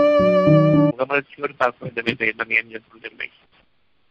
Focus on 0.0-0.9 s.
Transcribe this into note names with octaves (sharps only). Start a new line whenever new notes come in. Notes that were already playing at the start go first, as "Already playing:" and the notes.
Already playing: D4 D5
F#3
D#3
D4